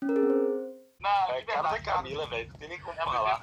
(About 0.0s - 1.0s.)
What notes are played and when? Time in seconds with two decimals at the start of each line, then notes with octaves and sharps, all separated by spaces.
0.02 C#4
0.09 A#4
0.16 G#4
0.23 C4
0.30 C5